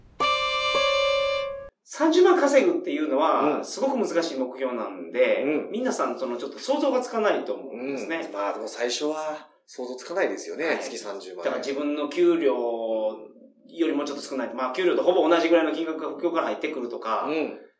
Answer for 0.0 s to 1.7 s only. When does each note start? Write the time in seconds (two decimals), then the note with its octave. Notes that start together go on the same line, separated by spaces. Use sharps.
0.20 C5 D5 D6
0.75 C#5